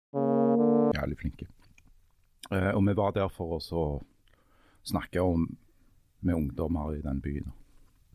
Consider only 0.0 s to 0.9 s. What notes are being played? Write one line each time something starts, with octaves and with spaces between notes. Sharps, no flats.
C#3 A#3
D3